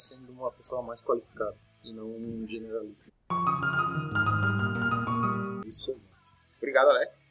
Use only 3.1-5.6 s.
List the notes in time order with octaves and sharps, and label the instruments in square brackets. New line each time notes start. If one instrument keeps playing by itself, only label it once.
[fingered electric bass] F3 [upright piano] C#6
[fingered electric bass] C#3 [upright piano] D#6
[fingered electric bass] C#3 [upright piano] F6
[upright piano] F6
[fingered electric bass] F3 [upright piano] D#6
[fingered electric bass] D#3
[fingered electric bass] G#2 [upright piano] F6
[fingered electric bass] G#2 [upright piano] D#6
[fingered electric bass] G3 [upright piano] F6
[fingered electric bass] A#2 [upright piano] F6
[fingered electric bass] A#2
[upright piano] F6
[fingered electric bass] A#2 [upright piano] D#6
[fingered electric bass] A#2 [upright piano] C#6
[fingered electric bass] G3 [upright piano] D#6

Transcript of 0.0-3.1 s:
sendo uma pessoa mais qualificada e não um generalista.